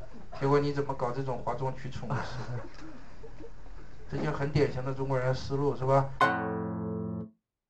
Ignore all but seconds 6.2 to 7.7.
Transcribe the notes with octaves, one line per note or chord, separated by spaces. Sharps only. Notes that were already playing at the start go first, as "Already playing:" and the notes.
F2 A2 C#5 F#5 C6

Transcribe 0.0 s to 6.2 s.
结果你怎么搞这种哗众取宠的事？这就很典型的中国人思路，是吧？